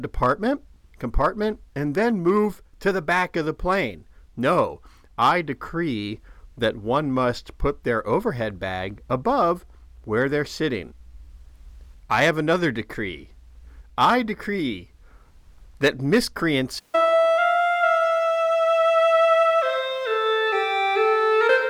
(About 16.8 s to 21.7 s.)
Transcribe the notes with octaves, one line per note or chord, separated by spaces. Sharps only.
E5
F5
E5
C5
A4
G4
A4
A#4
C5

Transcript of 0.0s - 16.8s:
department compartment and then move to the back of the plane. No, I decree that one must put their overhead bag above where they're sitting. I have another decree. I decree that miscreants